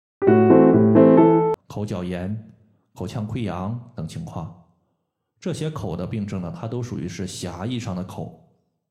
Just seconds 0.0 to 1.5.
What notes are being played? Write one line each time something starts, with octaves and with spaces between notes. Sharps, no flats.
G4
A2 F#4
E3 A3 C4
A2 G4
E3 A3 C4
E3 A4